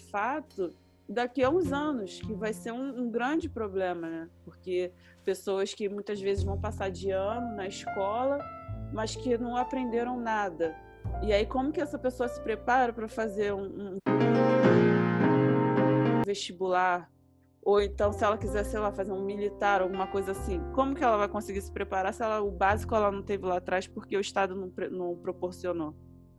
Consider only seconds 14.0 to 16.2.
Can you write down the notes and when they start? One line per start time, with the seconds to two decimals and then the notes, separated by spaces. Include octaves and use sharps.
14.06 C3 G#3 D#4
14.20 A#3
14.35 C4
14.49 C4
14.63 A#2 F3 G#3
15.20 C3 D#3 G#3 C4
15.48 A#3
15.76 C3 D#3 G#3 C4
16.05 A#3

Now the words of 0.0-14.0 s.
fato daqui a uns anos, que vai ser um, um, grande problema, né? Porque pessoas que muitas vezes vão passar de ano na escola, mas que não aprenderam nada. E aí, como que essa pessoa se prepara para fazer um, um,